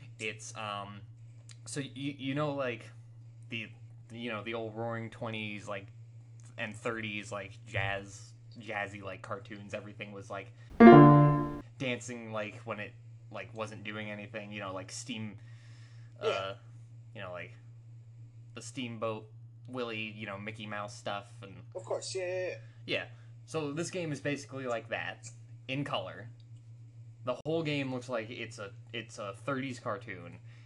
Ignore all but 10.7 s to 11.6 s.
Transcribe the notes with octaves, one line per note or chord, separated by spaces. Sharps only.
A#3
F4
D3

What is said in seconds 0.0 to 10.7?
It's um, so you you know like the you know the old Roaring Twenties like and thirties like jazz jazzy like cartoons. Everything was like